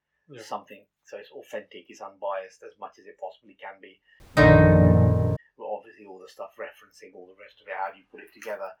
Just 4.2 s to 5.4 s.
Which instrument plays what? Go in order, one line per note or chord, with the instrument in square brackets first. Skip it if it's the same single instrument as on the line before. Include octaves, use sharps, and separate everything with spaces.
[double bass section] A#1 F#2 [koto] D3 D#3 D#4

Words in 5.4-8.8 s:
But obviously all the stuff referencing all the rest of it. How do you put it together?